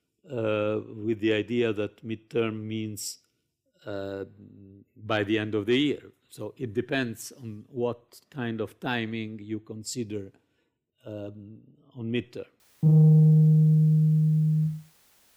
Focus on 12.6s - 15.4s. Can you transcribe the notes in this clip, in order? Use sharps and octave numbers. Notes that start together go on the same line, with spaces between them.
D#3 E3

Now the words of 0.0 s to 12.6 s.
uh, with the idea that midterm means uh, by the end of the year. So it depends on what kind of timing you consider um, on midterm.